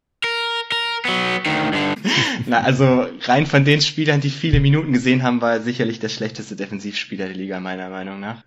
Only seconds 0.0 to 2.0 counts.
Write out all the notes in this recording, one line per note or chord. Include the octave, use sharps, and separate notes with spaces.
A#4
A#4
F#3 B3
D2 D#3
G2 D3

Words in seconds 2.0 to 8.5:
Na, also rein von den Spielern, die viele Minuten gesehen haben, war er sicherlich der schlechteste Defensivspieler der Liga, meiner Meinung nach.